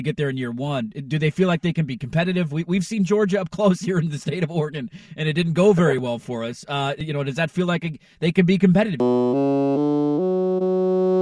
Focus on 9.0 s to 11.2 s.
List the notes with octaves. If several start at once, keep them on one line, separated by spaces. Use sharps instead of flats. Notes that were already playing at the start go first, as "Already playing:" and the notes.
Already playing: B2
C#3
D3
F#3
F#3